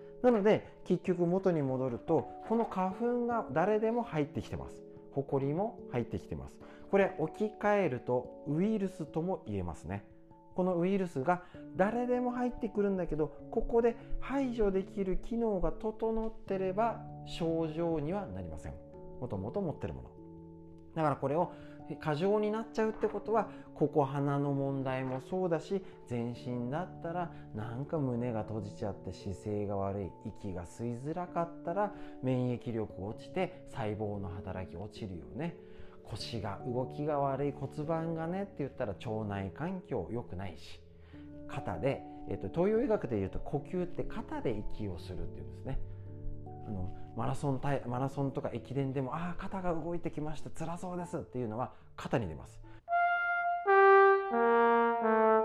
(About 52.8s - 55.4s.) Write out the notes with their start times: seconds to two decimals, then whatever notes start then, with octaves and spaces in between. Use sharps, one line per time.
52.91 F5
53.68 G4
54.32 A#3
55.02 A3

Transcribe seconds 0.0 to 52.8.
なので結局元に戻るとこの花粉が誰でも入ってきてます。ホコリも入ってきてます。これ置き換えるとウイルスとも言えますね。このウイルスが誰でも入ってくるんだけどここで排除できる機能が整ってれば症状にはなりません。もともと持ってるもの。だからこれを過剰になっちゃうってことはここ鼻の問題もそうだし全身だったらなんか胸が閉じちゃって姿勢が悪い息が吸いづらかったら免疫力落ちて細胞の働き落ちるよね。腰が動きが悪い骨盤がねって言ったら腸内環境良くないし肩で、えっと、東洋医学でいうと呼吸って肩で息をするっていうんですね。あのマラソンマラソンとか駅伝でもああ肩が動いてきました辛そうですっていうのは肩に出ます。